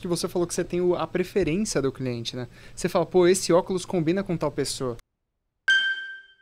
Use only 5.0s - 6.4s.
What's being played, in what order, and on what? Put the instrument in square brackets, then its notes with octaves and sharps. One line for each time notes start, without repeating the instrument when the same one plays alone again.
[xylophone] G6 G7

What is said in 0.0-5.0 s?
que você falou que você tem o, a preferência do cliente, né? Você fala, pô, esse óculos combina com tal pessoa.